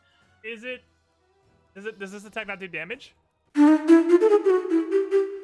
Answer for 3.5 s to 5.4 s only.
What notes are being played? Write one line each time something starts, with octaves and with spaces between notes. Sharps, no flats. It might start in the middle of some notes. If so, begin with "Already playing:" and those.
D4
D#4
E4
F4
A4
G#4
G4
F#4
E4
G4
G4